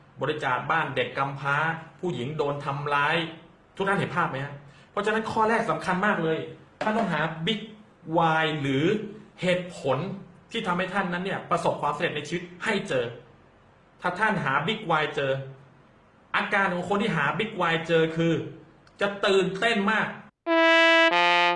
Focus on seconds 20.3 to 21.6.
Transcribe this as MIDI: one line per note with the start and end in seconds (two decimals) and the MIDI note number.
20.48 21.09 64
21.11 21.52 53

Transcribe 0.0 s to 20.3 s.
บริจาคบ้านเด็กกำพร้าผู้หญิงโดนทำร้ายทุกท่านเห็นภาพไหมฮะเพราะฉะนั้นข้อแรกสำคัญมากเลยท่านต้องหาบิ๊กวายหรือเหตุผลที่ทำให้ท่านนั้นเนี่ยประสบความสำเร็จในชีวิตให้เจอถ้าท่านหาบิ๊กวเจออาการของคนที่หาบิ๊กวเจอคือจะตื่นเต้นมาก